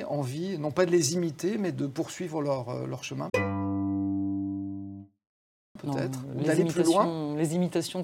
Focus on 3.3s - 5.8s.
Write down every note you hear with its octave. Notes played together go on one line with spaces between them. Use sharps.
G2 B4